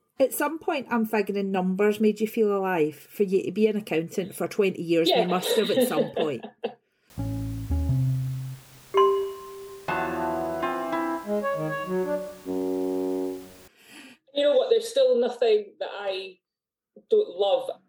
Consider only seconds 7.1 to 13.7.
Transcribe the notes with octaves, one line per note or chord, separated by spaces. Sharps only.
A1 C#4
D#2 C#4
C3
G4 C6
E2 F3 F#3 B3 E4 A5
E3 C4 F4
E4
G#3
C#5
D#3
C#5
F#3
D4
F#2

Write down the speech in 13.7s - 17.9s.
you know what? There's still nothing that I don't love